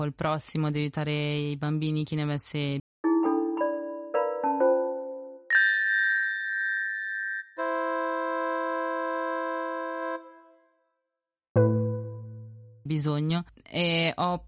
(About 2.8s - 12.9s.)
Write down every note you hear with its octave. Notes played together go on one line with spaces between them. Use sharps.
D#4 E4 G#4
D4 A4 G5 B5
D5 B5
A#4 B4 D5 F5 A#5 B5
C#4 A5
F4 C5 G5
G6 A6 A#6
E4 C5
A2 B4